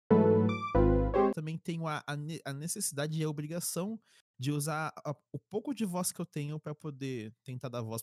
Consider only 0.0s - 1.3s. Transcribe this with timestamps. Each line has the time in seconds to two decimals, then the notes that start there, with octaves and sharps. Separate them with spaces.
0.10 G#2 E3 F#3 A3 A4 B4
0.49 D6
0.75 G#1 C4 F4 B4
1.14 G#3 C4 G4 C5 C#5